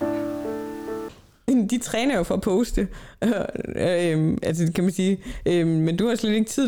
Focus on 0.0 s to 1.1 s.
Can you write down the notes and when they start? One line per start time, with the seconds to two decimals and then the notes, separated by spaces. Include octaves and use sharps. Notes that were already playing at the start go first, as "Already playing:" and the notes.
0.01 A2 D4
0.45 A3
0.88 A3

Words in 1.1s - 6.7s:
de træner jo for at poste. Øh, øh, altså kan man sige. Øh, men du har slet ikke tid.